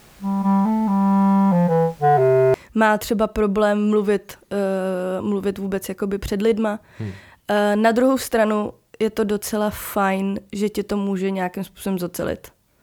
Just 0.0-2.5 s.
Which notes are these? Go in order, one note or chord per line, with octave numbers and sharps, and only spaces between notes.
G3
G3
A3
G3
F3
E3
D3
C3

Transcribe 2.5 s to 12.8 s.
má třeba problém mluvit, uh, mluvit vůbec jakoby před lidma. Hmm. Uh, na druhou stranu je to docela fajn, že tě to může nějakým způsobem zocelit.